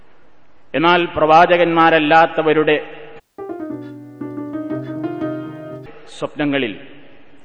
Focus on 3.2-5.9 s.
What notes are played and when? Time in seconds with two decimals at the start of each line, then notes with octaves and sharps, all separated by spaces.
3.38 G4
3.49 F4
3.60 D#4
3.70 B2 D4
4.20 B2 D4
4.37 D4
4.53 D#4
4.70 C3 D#4
4.87 D#4
4.95 D#3
5.04 F4
5.21 C3 D#4
5.46 D#3
5.70 C3